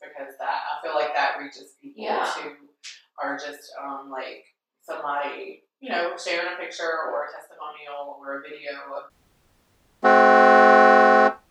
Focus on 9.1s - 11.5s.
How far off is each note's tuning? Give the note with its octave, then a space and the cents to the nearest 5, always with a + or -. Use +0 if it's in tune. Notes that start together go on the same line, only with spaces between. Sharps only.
A3 -35 C4 +0 F#4 +0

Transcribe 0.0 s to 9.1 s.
because that I feel like that reaches people Yeah. who are just um like somebody, you know, sharing a picture or a testimonial or a video of